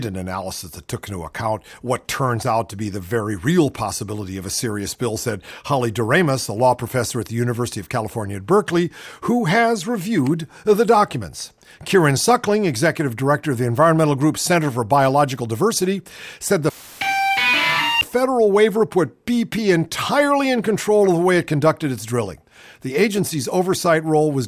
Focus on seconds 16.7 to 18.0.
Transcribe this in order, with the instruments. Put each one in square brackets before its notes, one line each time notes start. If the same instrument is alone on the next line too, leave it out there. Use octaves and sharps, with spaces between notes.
[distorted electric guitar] G5
B3
D4 E4
A#5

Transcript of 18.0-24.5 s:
federal waiver put BP entirely in control of the way it conducted its drilling. The agency's oversight role was